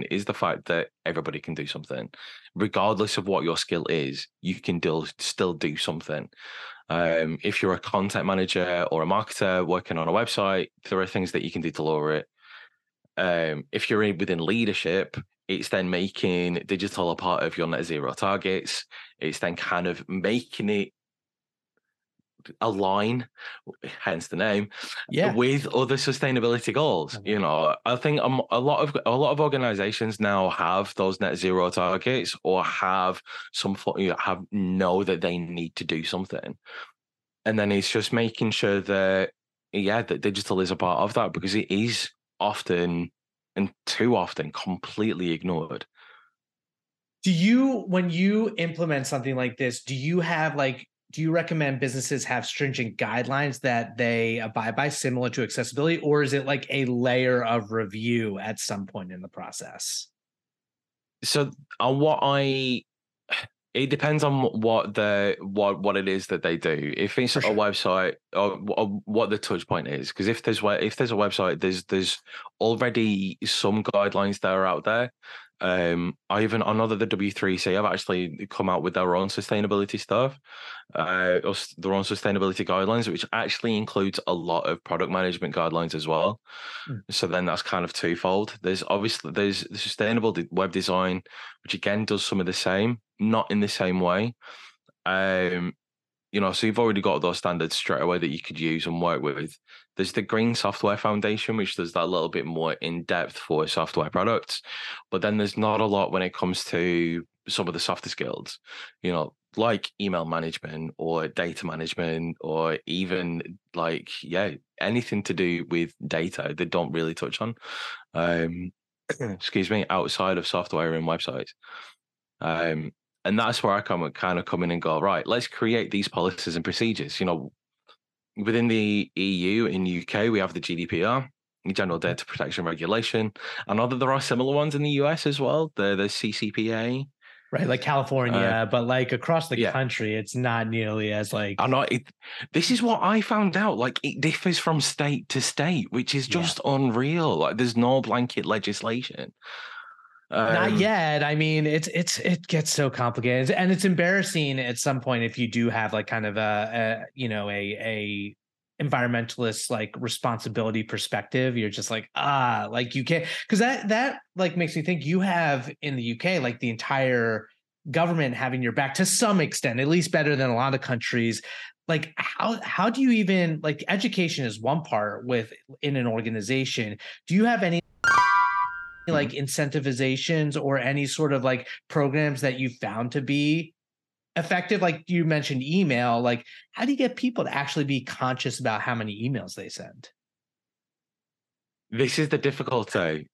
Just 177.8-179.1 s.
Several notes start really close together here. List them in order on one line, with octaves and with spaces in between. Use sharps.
F6 G6 C#6 D6 B5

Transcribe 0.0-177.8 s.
is the fact that everybody can do something, regardless of what your skill is. You can do, still do something. Um, if you're a content manager or a marketer working on a website, there are things that you can do to lower it. Um, if you're in, within leadership, it's then making digital a part of your net zero targets. It's then kind of making it align, hence the name, Yeah. with other sustainability goals. You know, I think um, a lot of a lot of organizations now have those net zero targets or have some you know, have know that they need to do something, and then it's just making sure that yeah, that digital is a part of that because it is often and too often completely ignored. Do you, when you implement something like this, do you have like, do you recommend businesses have stringent guidelines that they abide by, similar to accessibility, or is it like a layer of review at some point in the process? so on what I it depends on what the what what it is that they do. If it's For a website uh, or, or uh, what the touch point is, because if there's if there's a website, there's there's already some guidelines that are out there. Um, I even I know that the W3C have actually come out with their own sustainability stuff, uh, or their own sustainability guidelines, which actually includes a lot of product management guidelines as well. Mm. So then that's kind of twofold. There's obviously there's the sustainable web design, which again does some of the same, not in the same way. Um, you know, so you've already got those standards straight away that you could use and work with. There's the Green Software Foundation, which does that little bit more in depth for software products. But then there's not a lot when it comes to some of the softer skills, you know, like email management or data management, or even like, yeah, anything to do with data they don't really touch on. Um, excuse me, outside of software and websites. Um, and that's where I come kind of come in and go, right, let's create these policies and procedures. You know, within the EU in UK, we have the GDPR, General Data Protection Regulation. I know that there are similar ones in the US as well, the the CCPA. Right, like California, uh, but like across the yeah. country, it's not nearly as like. I know it. This is what I found out. Like it differs from state to state, which is Yeah. just unreal. Like there's no blanket legislation. Not Um, yet. I mean, it's it's it gets so complicated, and it's embarrassing at some point if you do have like kind of a, a you know a a environmentalist like responsibility perspective. You're just like ah, like you can't because that that like makes me think you have in the UK like the entire government having your back to some extent, at least better than a lot of countries. Like how how do you even like education is one part with in an organization do you have any